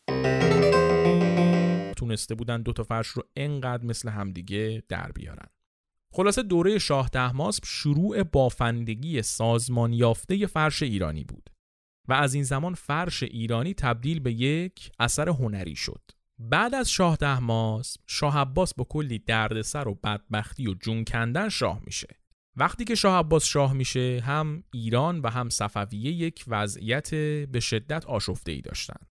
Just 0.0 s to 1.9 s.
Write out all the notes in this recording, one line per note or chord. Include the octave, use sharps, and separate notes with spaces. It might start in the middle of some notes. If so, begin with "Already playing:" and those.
C2
C3
E2 A#4
A4
E2 D5
E2 C5
E2
F3
G2
F3
G2